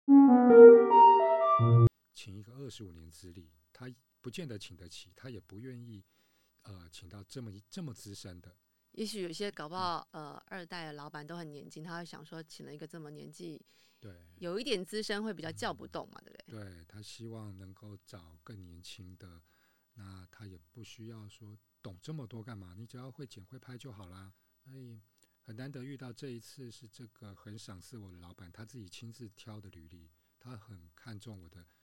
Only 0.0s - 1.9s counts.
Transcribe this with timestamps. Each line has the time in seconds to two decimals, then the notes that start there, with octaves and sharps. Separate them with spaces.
0.08 C#4
0.28 B3
0.50 A#4
0.69 G4
0.90 A#5
1.20 E5
1.41 D6
1.59 A#2